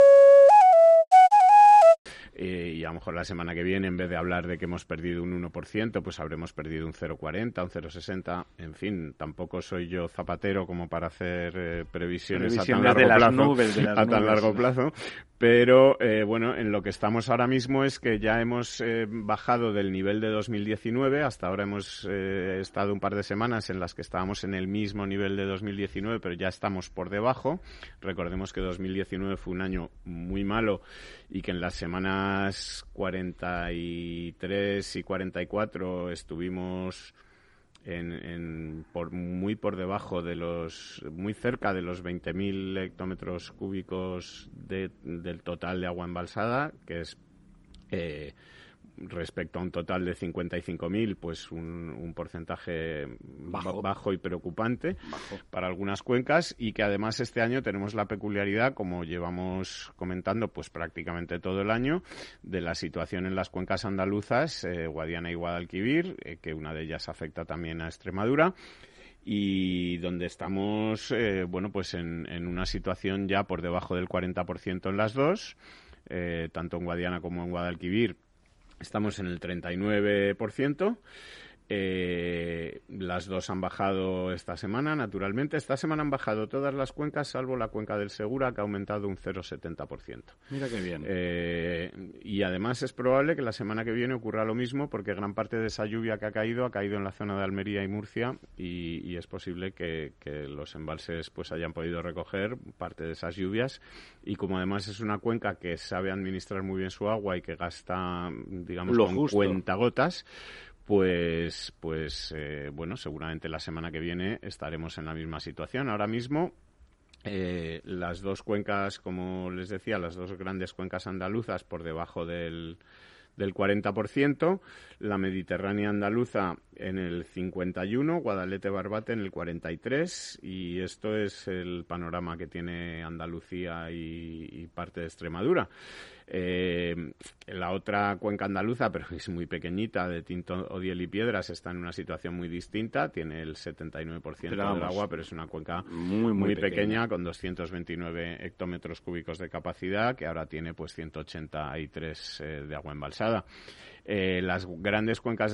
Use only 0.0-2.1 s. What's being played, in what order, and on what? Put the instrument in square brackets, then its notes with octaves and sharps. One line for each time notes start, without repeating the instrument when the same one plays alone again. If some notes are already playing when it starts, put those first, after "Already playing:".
Already playing: [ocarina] C#5
G#5
F#5
E5
F#5
G#5
F#5
G#5
E5